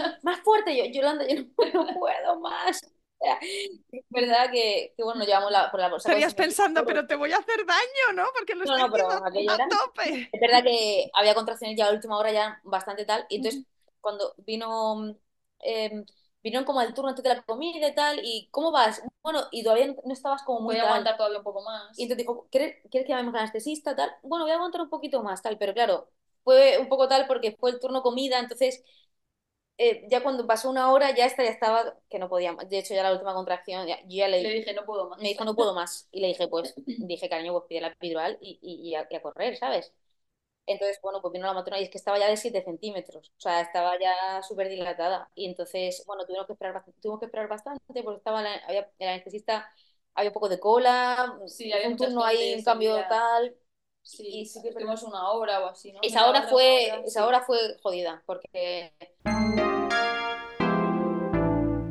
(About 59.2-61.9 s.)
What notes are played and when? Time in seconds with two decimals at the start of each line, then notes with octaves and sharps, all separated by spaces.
59.25 A#1 G#3 A3 C7
59.57 C#4 F4 G4 D#5
59.90 A#4 F5 D6 F6 G#6
60.60 F3 G#3 B3 E4 G4 C5
61.32 A1 E3 D4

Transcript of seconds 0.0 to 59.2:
más fuerte, yo, Yolanda, yo no, no puedo más. Es verdad que, que bueno, llevamos la, por la bolsa. Estarías pensando, pero te voy a hacer daño, ¿no? Porque lo No, no, pero haciendo aquello a era- tope. Es verdad que había contracciones ya a última hora, ya bastante tal. Y entonces, cuando vino, eh, vinieron como al turno antes de la comida y tal, y ¿cómo vas? bueno, y todavía no estabas como muy Voy a aguantar todavía un poco más. Y entonces dijo, ¿quieres, ¿quieres que llamemos al anestesista? Tal. Bueno, voy a aguantar un poquito más, tal. Pero claro, fue un poco tal porque fue el turno comida, entonces eh, ya cuando pasó una hora ya esta ya estaba que no podía más. De hecho, ya la última contracción, ya, yo ya le, Le dije, no puedo más. me dijo, no puedo más. Y le dije, pues, dije, cariño, pues pide la epidural y, y, y a, y a correr, ¿sabes? Entonces, bueno, pues vino la matrona y es que estaba ya de 7 centímetros, o sea, estaba ya súper dilatada. Y entonces, bueno, tuvimos que esperar, bastante- tuvimos que esperar bastante porque estaba la- había, el anestesista, había un poco de cola, Sí, había un turno ahí, un cambio día. tal. Sí, y sí que estuvimos una hora o así, ¿no? Esa hora hora, fue, hora, esa sí. hora fue jodida, porque